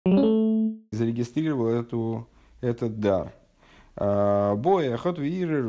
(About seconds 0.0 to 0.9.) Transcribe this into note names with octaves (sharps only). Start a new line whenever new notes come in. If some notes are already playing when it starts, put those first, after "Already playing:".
F#3
G3
C#4
A3